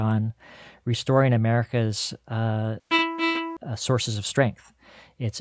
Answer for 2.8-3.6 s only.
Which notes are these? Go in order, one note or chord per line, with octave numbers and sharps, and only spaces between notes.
E4
E4